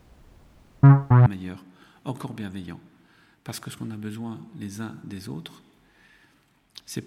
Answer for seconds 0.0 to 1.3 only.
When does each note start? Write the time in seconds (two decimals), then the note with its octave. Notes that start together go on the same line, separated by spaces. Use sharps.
0.83 C#3
1.10 B2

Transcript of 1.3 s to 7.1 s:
meilleurs, encore bienveillants. Parce que ce qu'on a besoin les uns des autres, c'est